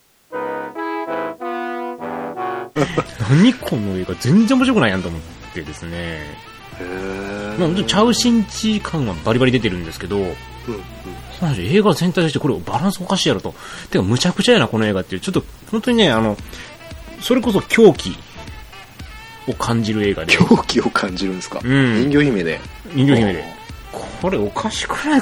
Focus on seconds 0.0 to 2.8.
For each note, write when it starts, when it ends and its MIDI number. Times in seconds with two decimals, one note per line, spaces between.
0.32 0.69 37
0.32 0.69 59
0.32 0.69 63
0.32 0.69 70
0.32 0.69 71
0.76 1.01 64
0.76 1.01 68
1.07 1.29 39
1.07 1.29 44
1.07 1.29 60
1.07 1.29 64
1.07 1.29 68
1.07 1.29 71
1.40 1.91 59
1.40 1.91 65
1.99 2.30 40
1.99 2.30 43
1.99 2.30 59
2.36 2.63 46
2.36 2.63 49
2.36 2.63 65
2.36 2.63 66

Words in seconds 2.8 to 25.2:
何この映画全然面白くないやんと思ってですね。まあ、チャウシンチ感はバリバリ出てるんですけど、うんうん。映画全体としてこれバランスおかしいやろと。てか、むちゃくちゃやな、この映画っていう。ちょっと、本当にね、あの、それこそ狂気を感じる映画で。狂気を感じるんですか？うん人魚姫で。人魚姫で。これおかしくない？